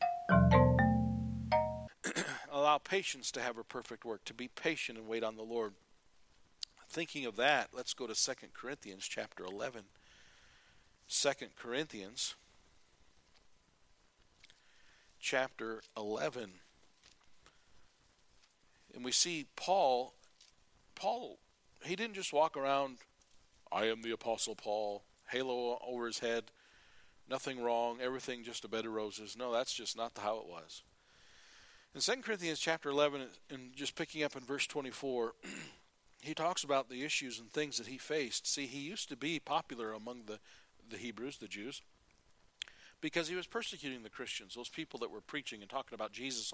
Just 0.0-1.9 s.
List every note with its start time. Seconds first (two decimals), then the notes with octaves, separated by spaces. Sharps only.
0.01 F5 F#5
0.29 D#2 B2 E3 F#3
0.51 B2 B3 A#4 C5 D5 A5
0.79 A3
1.52 D#5 F#5 A#5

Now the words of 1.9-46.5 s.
allow patience to have her perfect work, to be patient and wait on the Lord. Thinking of that, let's go to 2 Corinthians chapter 11. 2 Corinthians chapter 11. And we see Paul Paul he didn't just walk around, I am the Apostle Paul, halo over his head, nothing wrong, everything just a bed of roses. No, that's just not how it was. In 2 Corinthians chapter 11, and just picking up in verse 24, he talks about the issues and things that he faced. See, he used to be popular among the, the Hebrews, the Jews, because he was persecuting the Christians, those people that were preaching and talking about Jesus